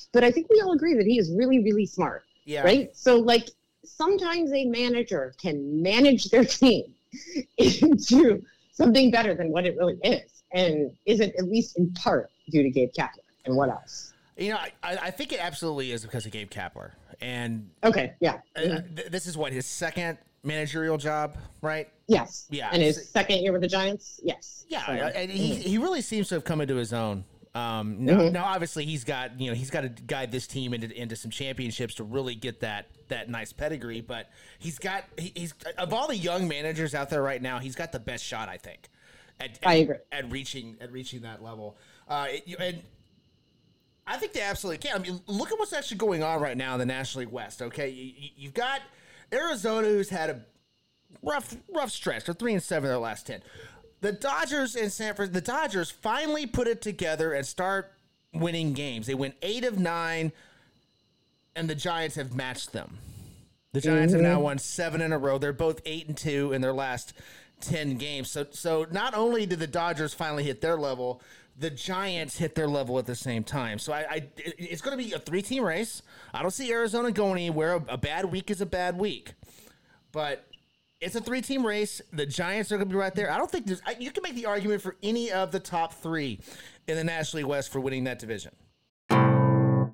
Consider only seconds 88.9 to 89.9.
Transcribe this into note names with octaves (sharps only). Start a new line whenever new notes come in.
C2 A2